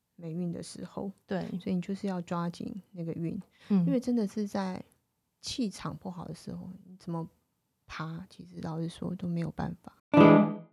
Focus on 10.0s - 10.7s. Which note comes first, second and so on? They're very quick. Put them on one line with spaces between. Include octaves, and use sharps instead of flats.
D4 E3 G#3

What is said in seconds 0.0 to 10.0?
霉运的时候，对，所以你就是要抓紧那个运，嗯，因为真的是在气场不好的时候，你怎么爬，其实老实说都没有办法。